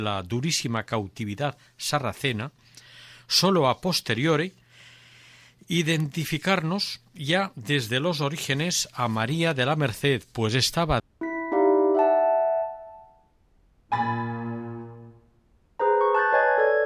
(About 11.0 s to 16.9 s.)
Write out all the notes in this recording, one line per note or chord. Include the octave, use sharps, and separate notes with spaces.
E4 B6
D#4 E4 G4 D5 F5
E5 F#5 A5
A#2 G#5 B5 A6
G#4 B4 C5 A#5
C#6
A5 F#6 G6 A6
B4 C#5 D#5 G#5 G#6
A4 D5 G#6